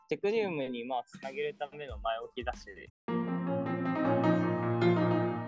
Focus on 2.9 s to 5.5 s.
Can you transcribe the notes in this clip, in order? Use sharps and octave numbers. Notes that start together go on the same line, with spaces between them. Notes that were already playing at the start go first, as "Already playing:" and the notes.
F3 A#3
F3 C4
A#2 C#4
F3 C4
F3 C4
D#4
A#2 C#4
F3 D#4
A#2
A#2
F3 F4
D#4
A#2
D#4
A#2